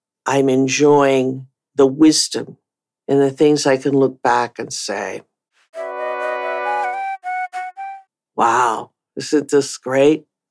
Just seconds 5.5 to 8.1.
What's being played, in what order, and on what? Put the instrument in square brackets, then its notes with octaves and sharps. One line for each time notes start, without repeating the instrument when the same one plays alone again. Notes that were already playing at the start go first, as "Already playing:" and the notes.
[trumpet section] C#4 F#4 B4 D5 [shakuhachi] E5
[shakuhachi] D#5
D#5
E5
G#5
F#5
G5
F#5
F#5
G5